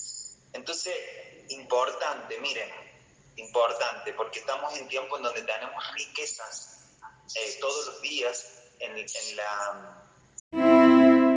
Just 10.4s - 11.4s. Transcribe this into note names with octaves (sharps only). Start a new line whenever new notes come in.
C4 E4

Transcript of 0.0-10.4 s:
Entonces, importante, miren, importante, porque estamos en tiempo en donde tenemos riquezas eh, todos los días en, en, la,